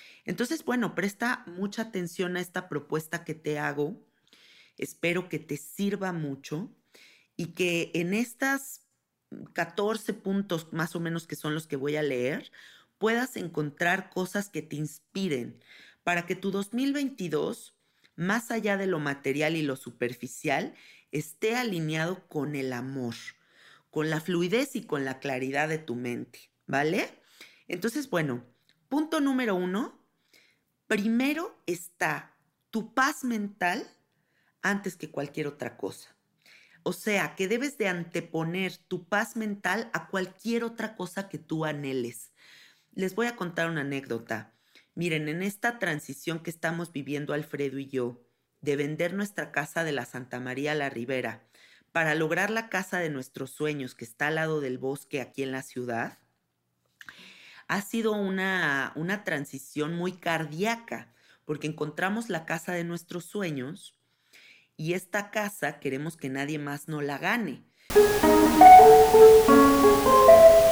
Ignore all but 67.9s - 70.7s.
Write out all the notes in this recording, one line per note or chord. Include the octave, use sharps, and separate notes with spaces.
G#4
D#4
D#4
F#5
A4
A4
C#4
G#4
C5
E5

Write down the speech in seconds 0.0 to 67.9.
Entonces, bueno, presta mucha atención a esta propuesta que te hago. Espero que te sirva mucho y que en estas 14 puntos más o menos que son los que voy a leer, puedas encontrar cosas que te inspiren para que tu 2022, más allá de lo material y lo superficial, esté alineado con el amor, con la fluidez y con la claridad de tu mente, ¿vale? Entonces, bueno, punto número uno, primero está tu paz mental antes que cualquier otra cosa. O sea, que debes de anteponer tu paz mental a cualquier otra cosa que tú anheles. Les voy a contar una anécdota. Miren, en esta transición que estamos viviendo Alfredo y yo, de vender nuestra casa de la Santa María la Ribera para lograr la casa de nuestros sueños que está al lado del bosque aquí en la ciudad, ha sido una, una transición muy cardíaca, porque encontramos la casa de nuestros sueños y esta casa queremos que nadie más no la gane.